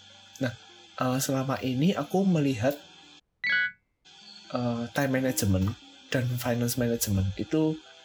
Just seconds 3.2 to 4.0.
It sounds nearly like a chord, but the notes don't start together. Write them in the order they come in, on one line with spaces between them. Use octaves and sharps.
B6 C#7 G#6 F#6